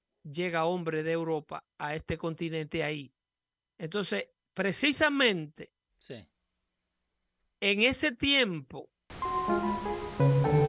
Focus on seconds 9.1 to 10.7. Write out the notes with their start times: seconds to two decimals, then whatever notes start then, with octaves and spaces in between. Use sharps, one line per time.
9.22 F#4 C6
9.48 G#3 F4
9.63 B5
9.85 G#4
10.20 C#3 B4
10.44 D#2 D3 A4 G5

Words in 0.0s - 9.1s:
llega hombre de Europa a este continente ahí. Entonces, precisamente Sí. en ese tiempo